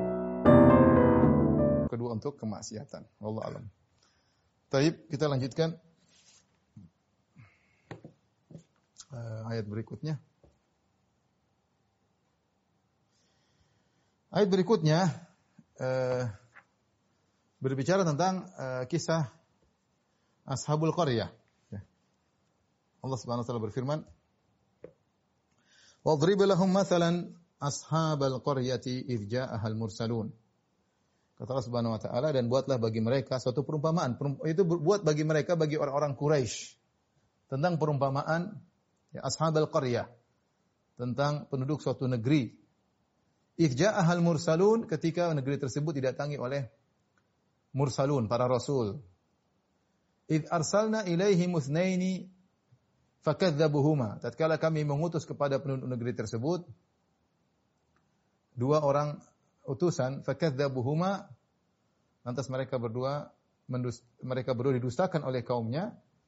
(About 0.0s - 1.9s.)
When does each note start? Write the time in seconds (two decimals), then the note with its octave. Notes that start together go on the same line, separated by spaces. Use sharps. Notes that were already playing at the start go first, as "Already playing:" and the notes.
Already playing: B1 B2 F#3 E5
0.45 F#1 E2 C3 E3 D5
0.70 C5
0.96 B4
1.20 E1 D2 D3 B4
1.41 E4
1.58 D5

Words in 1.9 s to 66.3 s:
kedua untuk kemaksiatan. Allah alam. Taib, kita lanjutkan uh, ayat berikutnya. Ayat berikutnya uh, berbicara tentang uh, kisah Ashabul Qaryah. Ya. Allah Subhanahu wa taala berfirman, "Wadrib lahum mathalan ashabal qaryati idh ja'ahal mursalun." Kata Allah Subhanahu wa taala dan buatlah bagi mereka suatu perumpamaan. Itu buat bagi mereka bagi orang-orang Quraisy tentang perumpamaan ya, ashabal qaryah tentang penduduk suatu negeri ahal mursalun ketika negeri tersebut didatangi oleh mursalun, para rasul. Id arsalna ilaihi musnaini fakadzabuhuma. Tatkala kami mengutus kepada penduduk negeri tersebut dua orang utusan fakadzabuhuma lantas mereka berdua mendus, mereka berdua didustakan oleh kaumnya